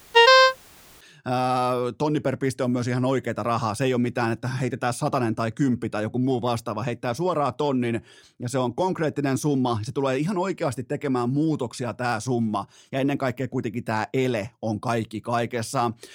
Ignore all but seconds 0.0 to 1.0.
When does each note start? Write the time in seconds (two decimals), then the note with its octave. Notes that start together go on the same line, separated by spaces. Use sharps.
0.16 A#4
0.27 C5